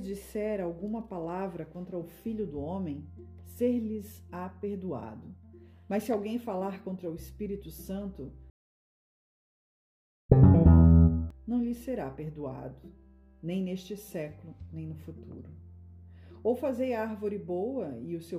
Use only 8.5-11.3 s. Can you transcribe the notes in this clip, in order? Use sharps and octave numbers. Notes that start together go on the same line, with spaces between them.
C3
F#2
E3
E2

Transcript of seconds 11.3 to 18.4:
não lhe será perdoado, nem neste século, nem no futuro. Ou fazei a árvore boa e o seu